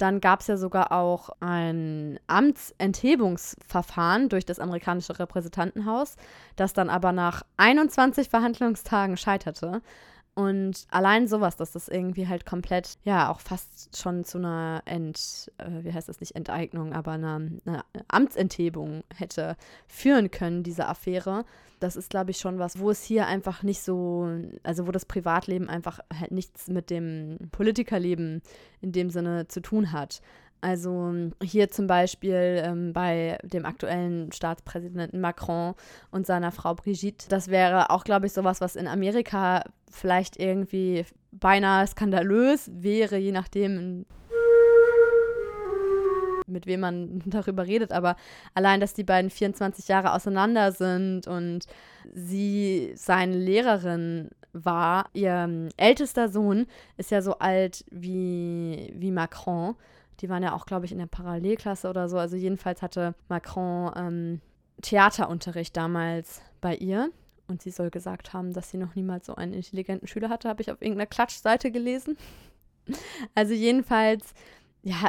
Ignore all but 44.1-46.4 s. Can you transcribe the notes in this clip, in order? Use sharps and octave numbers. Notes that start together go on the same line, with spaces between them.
A#4
G#4
F#4
G4
F#4